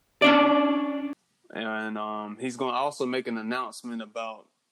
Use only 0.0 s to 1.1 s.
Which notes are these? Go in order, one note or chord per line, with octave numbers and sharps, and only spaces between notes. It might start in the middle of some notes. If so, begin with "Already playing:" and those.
C#4 D4 D5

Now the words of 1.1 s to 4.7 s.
And um, he's going to also make an announcement about